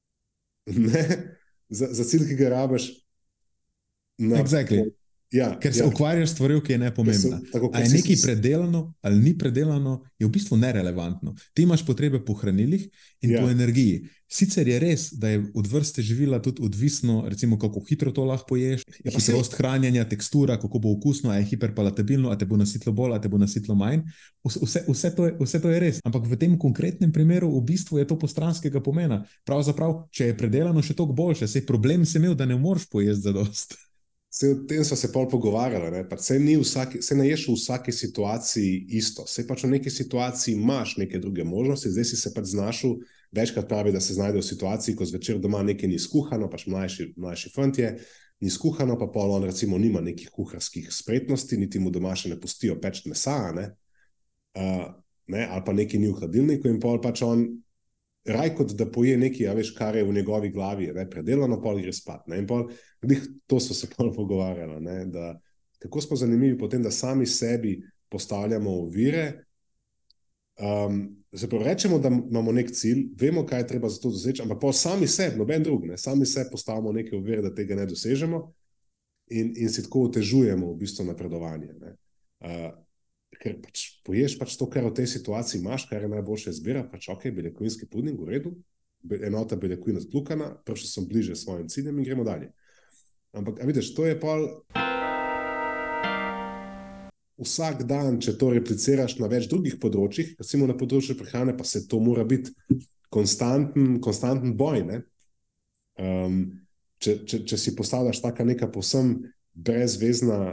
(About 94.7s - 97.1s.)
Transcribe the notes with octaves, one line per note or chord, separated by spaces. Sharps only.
C4 F4 A#4 B4
D#4 E5
G3 F5 C6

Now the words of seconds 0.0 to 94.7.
ne, za, za cilj, ki ga rabiš. Exactly. Ja, Ker se ja. ukvarjaš s stvarjo, ki je nepomembna. Ali je nekaj predelano ali ni predelano, je v bistvu nerelevantno. Ti imaš potrebe po hranilih in ja. po energiji. Sicer je res, da je od vrste živila tudi odvisno, recimo, kako hitro to lahko poješ, ja, hitrost se... hranjenja, tekstura, kako bo okusno, ali je hiperpalatabilno, ali te bo nasitlo bolj, ali te bo nasitlo manj. Vse, vse, to je, vse to je res. Ampak v tem konkretnem primeru v bistvu je to postranskega pomena. Pravzaprav, če je predelano še toliko boljše, se je problem se imel, da ne moreš pojesti za dost. Se, o tem smo se pol pogovarjali. Se ne ješ v vsaki situaciji isto. Se pač v neki situaciji imaš neke druge možnosti, zdaj si se pač znašel. Večkrat pravi, da se znajde v situaciji, ko zvečer doma nekaj ni skuhano, pač mlajši, mlajši fantje, ni skuhano, pa pol on recimo nima nekih kuharskih spretnosti, niti mu doma še ne pustijo peč mesa, ne? Uh, ne? ali pa nekaj ni v hladilniku in pol pač on raj kot da poje nekaj, veš, kar je v njegovi glavi, ne, predelano, pol gre spat. Ne, pol, to so se pol pogovarjali. Ne, da, kako smo zanimivi potem, da sami sebi postavljamo ovire. Um, Zapravo rečemo, da imamo nek cilj, vemo, kaj je treba za to doseči, ampak pa sami sebi, noben drug, ne, sami sebi postavimo neke ovire, da tega ne dosežemo in, in si tako otežujemo v bistvu napredovanje. Uh, ker pač poješ pač to, kar v tej situaciji imaš, kar je najboljša izbira, pač ok, beljakovinski puding, v redu, enota beljakovina splukana, prišel sem bliže svojim ciljem in gremo dalje. Ampak, vidiš, to je pa